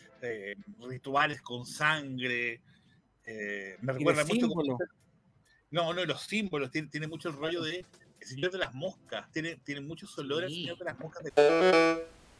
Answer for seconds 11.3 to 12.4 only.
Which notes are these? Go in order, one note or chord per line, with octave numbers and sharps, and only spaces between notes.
D3
E3
F#3
E3